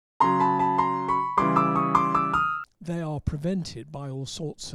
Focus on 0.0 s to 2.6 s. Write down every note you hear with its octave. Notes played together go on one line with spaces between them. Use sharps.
C#3 F#3 A#5 C6
A5 B5
A5 B5
A#5 C6
B5 C#6
C#3 E3 G3 C6 D6
D6 E6
C#6 D#6
C6 D6
D6 E6
D#6 F6